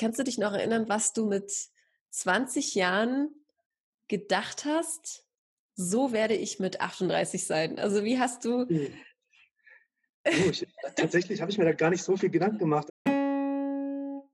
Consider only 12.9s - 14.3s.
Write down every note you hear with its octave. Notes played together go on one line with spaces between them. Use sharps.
C#4